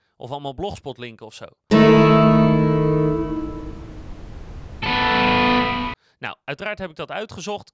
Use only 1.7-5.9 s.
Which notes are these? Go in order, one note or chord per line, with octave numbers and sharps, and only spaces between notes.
D#3 A3 E4
B3 A4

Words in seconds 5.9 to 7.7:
Nou, uiteraard heb ik dat uitgezocht.